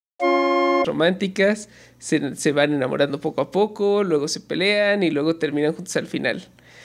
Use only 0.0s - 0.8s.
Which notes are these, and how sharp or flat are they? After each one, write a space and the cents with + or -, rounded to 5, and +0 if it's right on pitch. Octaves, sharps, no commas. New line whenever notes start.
C#4 +0 F4 +0 C6 +30